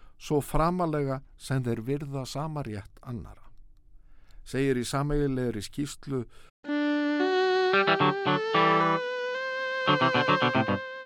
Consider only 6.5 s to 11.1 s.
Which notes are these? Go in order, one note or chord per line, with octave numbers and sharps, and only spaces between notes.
D4
F#4
G3 G4
E3 G3
D3 F#3
D3 F#3 A4
E3 G3
B4
C5
D3 F#3
C3 E3
B2 D3
D3 F#3
B2 D3
A2 C3
G2 B2